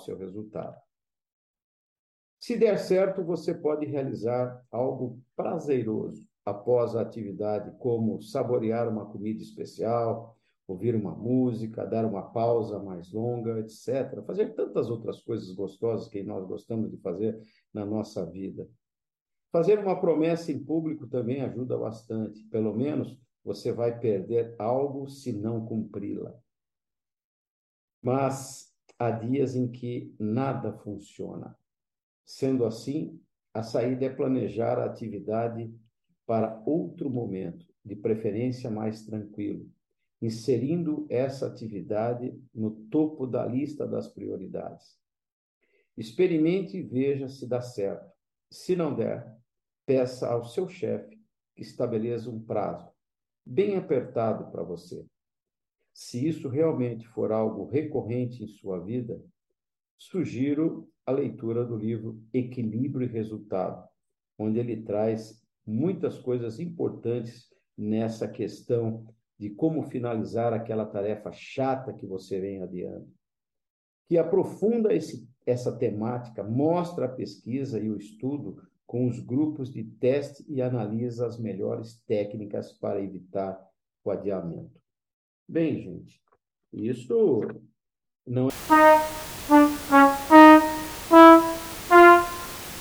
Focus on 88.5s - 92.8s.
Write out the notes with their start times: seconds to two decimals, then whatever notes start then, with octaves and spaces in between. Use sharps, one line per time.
88.70 D#4
89.51 D4
89.92 C#4
90.32 D#4
91.12 E4
91.92 F4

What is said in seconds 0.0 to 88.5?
seu resultado. Se der certo, você pode realizar algo prazeroso após a atividade, como saborear uma comida especial, ouvir uma música, dar uma pausa mais longa, etc. Fazer tantas outras coisas gostosas que nós gostamos de fazer na nossa vida. Fazer uma promessa em público também ajuda bastante. Pelo menos você vai perder algo se não cumpri-la. Mas há dias em que nada funciona. Sendo assim, a saída é planejar a atividade para outro momento, de preferência mais tranquilo, inserindo essa atividade no topo da lista das prioridades. Experimente e veja se dá certo. Se não der, peça ao seu chefe que estabeleça um prazo bem apertado para você. Se isso realmente for algo recorrente em sua vida, sugiro a leitura do livro Equilíbrio e Resultado, onde ele traz muitas coisas importantes nessa questão de como finalizar aquela tarefa chata que você vem adiando. Que aprofunda esse, essa temática, mostra a pesquisa e o estudo com os grupos de teste e analisa as melhores técnicas para evitar o adiamento. Bem, gente, isso não